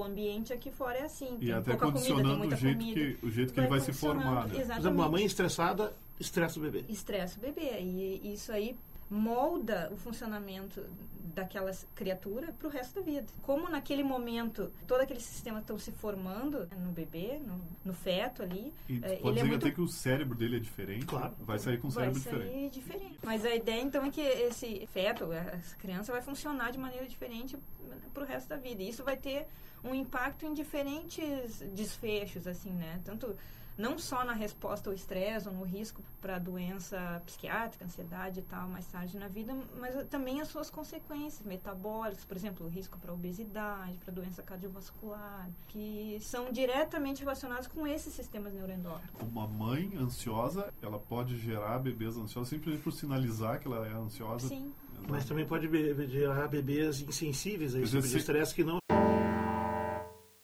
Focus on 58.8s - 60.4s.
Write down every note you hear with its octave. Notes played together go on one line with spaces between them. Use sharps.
F2 A2 G3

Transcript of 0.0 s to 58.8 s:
ambiente aqui fora é assim. E tem até pouca comida, tem condicionando muita o jeito, comida. que, o jeito que ele vai se formar, né? Por Exatamente. exemplo, uma mãe estressada estressa o bebê. Estressa o bebê. E isso aí molda o funcionamento daquela criatura para o resto da vida. Como naquele momento todo aquele sistema estão se formando no bebê, no, no feto ali, E tu pode ele é dizer muito até que o cérebro dele é diferente. Claro. Vai sair com um vai cérebro sair diferente. diferente. Mas a ideia então é que esse feto, essa criança vai funcionar de maneira diferente para o resto da vida. E isso vai ter um impacto em diferentes desfechos, assim, né? Tanto não só na resposta ao estresse ou no risco para doença psiquiátrica, ansiedade e tal, mais tarde na vida, mas também as suas consequências metabólicas, por exemplo, o risco para obesidade, para doença cardiovascular, que são diretamente relacionados com esses sistemas neuroendócrinos. Uma mãe ansiosa, ela pode gerar bebês ansiosos simplesmente por sinalizar que ela é ansiosa. Sim. Exato. Mas também pode be- gerar bebês insensíveis a esse tipo de se- estresse que não